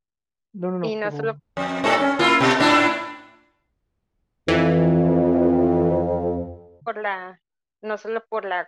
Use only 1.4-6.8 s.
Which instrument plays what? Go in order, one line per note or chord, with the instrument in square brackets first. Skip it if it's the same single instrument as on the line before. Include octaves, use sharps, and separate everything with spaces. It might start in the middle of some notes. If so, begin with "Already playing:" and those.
[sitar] F2
G2 A#2 A4
C#4
A#3 E4 F4
B2
A2 D4 E4
[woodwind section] F2 [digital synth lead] E3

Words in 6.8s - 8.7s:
por la no solo por la